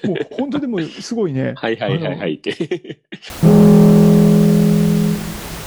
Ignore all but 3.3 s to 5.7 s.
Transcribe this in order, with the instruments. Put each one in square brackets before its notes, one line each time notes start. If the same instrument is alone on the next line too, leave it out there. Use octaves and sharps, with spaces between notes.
[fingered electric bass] E3 G#3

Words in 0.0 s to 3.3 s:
もう本当でもすごいね。はいはいはいはいって。